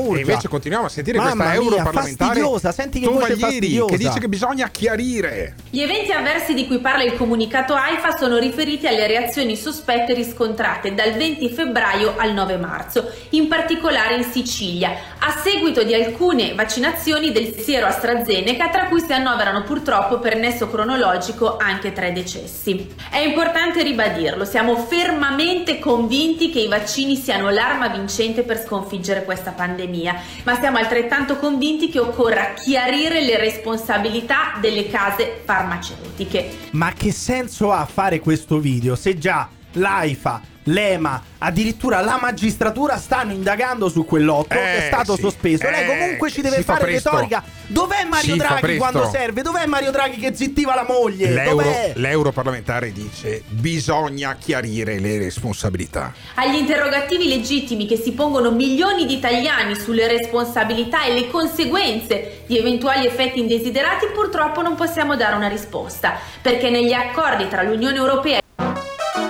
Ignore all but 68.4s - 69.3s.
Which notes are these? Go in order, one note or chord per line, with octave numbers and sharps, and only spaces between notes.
F#2 D#3 F#3 B3 C4
C#5
D#5 E5 G5
A3 E4 F#4 D#5 F#5